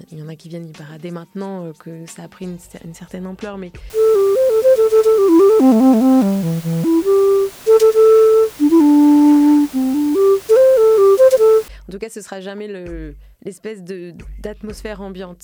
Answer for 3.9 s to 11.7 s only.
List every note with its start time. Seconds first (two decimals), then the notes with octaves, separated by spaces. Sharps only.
3.95 A4
4.15 G4
4.36 C5
4.50 A4
4.63 C5
4.77 A4
4.91 A4
5.04 A4
5.18 G4
5.29 E4
5.40 G4
5.49 A4
5.60 C4
5.72 A3
5.80 C4
5.94 A3
6.01 C4
6.22 G3
6.43 E3
6.63 E3
6.84 E4
7.04 G4
7.67 A4
7.81 A4
7.94 A4
8.60 D4
8.71 E4
8.81 D4
9.74 C4
9.94 D4
10.15 G4
10.49 A4
10.56 C5
10.77 A4
10.98 G4
11.18 C5
11.32 C5
11.39 A4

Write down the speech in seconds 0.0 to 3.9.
y, en a qui viennent y parader maintenant euh, que ça a pris une, cer- une certaine ampleur, mais